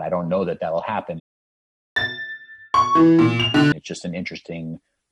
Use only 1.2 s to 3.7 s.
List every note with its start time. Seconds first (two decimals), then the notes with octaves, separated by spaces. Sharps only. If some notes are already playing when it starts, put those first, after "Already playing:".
1.96 A6
2.74 C#6
2.95 E3
3.19 A#2
3.40 F7
3.54 D3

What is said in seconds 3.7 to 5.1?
It's just an interesting